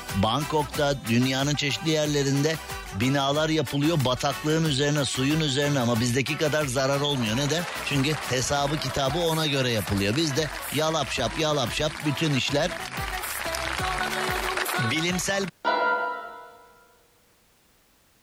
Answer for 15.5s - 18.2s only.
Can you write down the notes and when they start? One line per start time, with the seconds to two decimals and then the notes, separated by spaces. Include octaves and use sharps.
15.65 A#4 B4 E5 F5